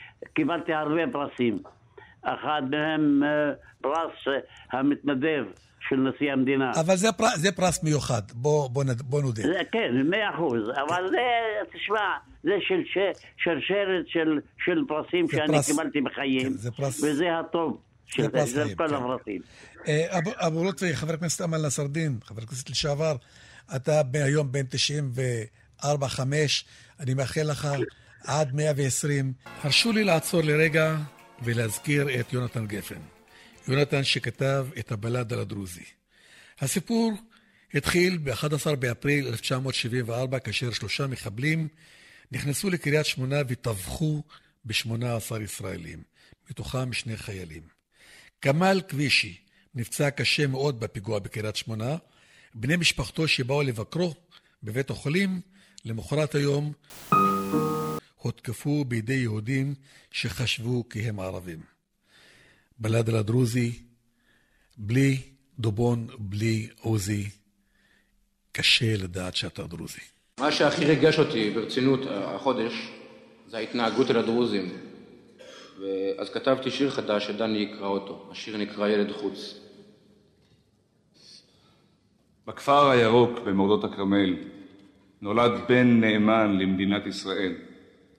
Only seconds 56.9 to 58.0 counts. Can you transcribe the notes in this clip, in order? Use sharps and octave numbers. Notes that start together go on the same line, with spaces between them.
G2 D#6
D#3 A#3